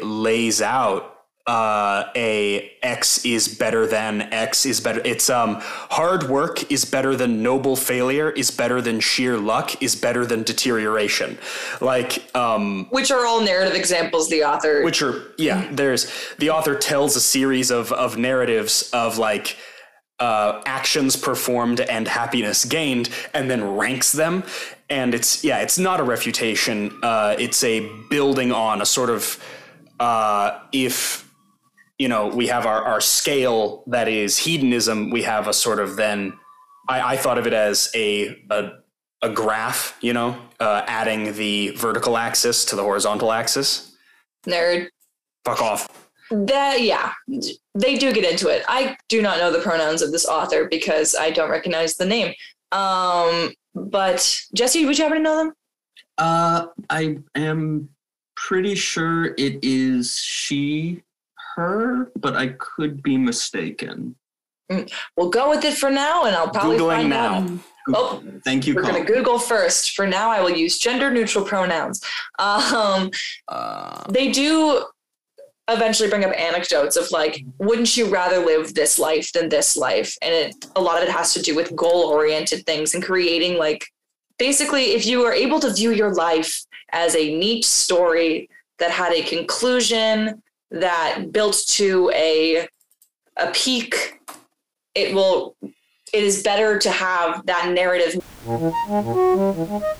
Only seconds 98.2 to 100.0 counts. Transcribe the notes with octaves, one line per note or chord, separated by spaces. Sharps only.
A#2
E3
A#5
G#3
A#2
F#4
G3
E3
G#3
D#5